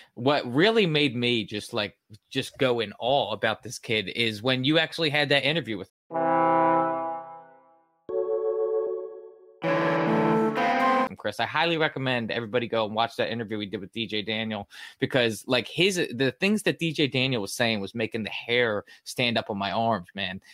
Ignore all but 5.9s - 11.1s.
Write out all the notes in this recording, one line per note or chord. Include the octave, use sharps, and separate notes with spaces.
C3 E3
F#4 A4 C#5
D3 E3 C#5
A3
B3 C4 F5
C6